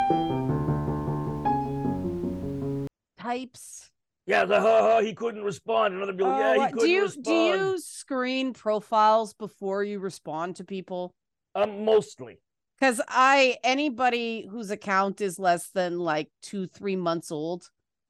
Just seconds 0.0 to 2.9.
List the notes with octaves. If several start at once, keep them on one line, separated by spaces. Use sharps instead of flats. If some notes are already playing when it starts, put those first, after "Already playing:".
Already playing: G5
E3
C3
D2
D2
D2
D2
D2
C#3 G#5
C#3
F#2
F3
F#2
C#3
C#3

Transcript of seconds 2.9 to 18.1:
types. Yeah, the ha ha, he couldn't respond. Another people, yeah, he Oh, couldn't do you respond. do you screen profiles before you respond to people? Um, mostly. Because I anybody whose account is less than like two three months old,